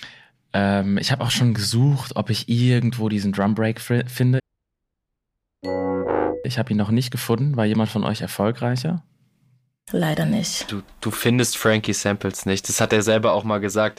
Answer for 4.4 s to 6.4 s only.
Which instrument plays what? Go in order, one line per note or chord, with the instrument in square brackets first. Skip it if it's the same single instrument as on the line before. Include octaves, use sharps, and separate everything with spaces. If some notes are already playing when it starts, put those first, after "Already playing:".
[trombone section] F#2 C#4 [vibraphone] B4
[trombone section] G#1 D#2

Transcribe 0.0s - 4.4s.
ähm, ich habe auch schon gesucht, ob ich irgendwo diesen Drum Break finde.